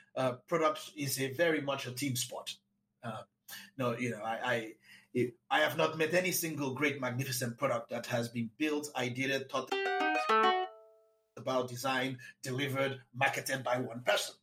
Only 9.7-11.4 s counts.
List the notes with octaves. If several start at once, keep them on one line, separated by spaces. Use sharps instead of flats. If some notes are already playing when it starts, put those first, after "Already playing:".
G4
F#5
D#4
D#5
A3
F#4